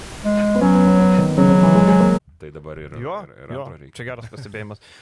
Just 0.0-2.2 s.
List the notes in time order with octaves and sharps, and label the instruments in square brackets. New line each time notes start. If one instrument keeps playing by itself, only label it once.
[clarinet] G#3
[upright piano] B3
[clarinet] F#3 [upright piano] C#4
[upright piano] B3
B3
B3
D#3
[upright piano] C#3 [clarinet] F#3
[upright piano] C#3
E3
G#3
G#3
A#3